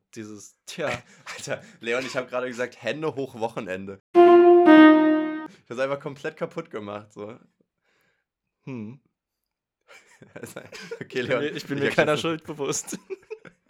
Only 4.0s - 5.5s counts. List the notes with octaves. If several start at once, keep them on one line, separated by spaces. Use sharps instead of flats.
F4
D#4